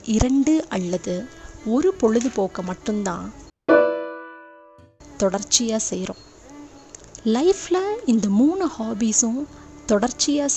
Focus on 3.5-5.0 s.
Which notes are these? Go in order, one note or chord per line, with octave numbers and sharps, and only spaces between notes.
E4 B4 D5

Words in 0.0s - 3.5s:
இரண்டு அல்லது ஒரு பொழுதுபோக்கை மட்டும்தான்